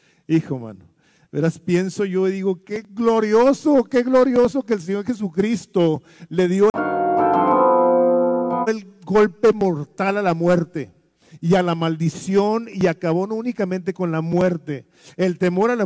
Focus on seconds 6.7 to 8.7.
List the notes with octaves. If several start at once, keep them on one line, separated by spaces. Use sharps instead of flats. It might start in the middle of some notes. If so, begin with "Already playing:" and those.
G2 D#3 F#4 F5
G2 D3 A4 G5
G2 F3 C4 C6
F3 B3
F3 B3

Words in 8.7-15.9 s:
el golpe mortal a la muerte y a la maldición y acabó no únicamente con la muerte, el temor a la